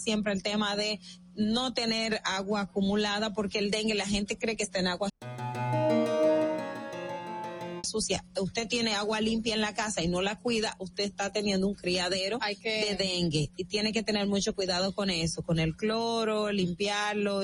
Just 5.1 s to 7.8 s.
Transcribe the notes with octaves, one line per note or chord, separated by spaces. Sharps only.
B2
B2
B2
D#4
A#3
D#4
F#3
F#3
C#4
C#4
F3
F3
A3
F3
F3